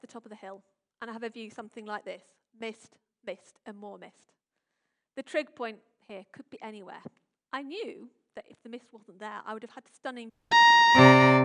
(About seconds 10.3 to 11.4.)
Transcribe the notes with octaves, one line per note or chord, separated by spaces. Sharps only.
A#5
C3 D5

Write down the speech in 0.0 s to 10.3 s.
the top of the hill and I have a view something like this mist, mist, and more mist. The trig point here could be anywhere. I knew that if the mist wasn't there, I would have had stunning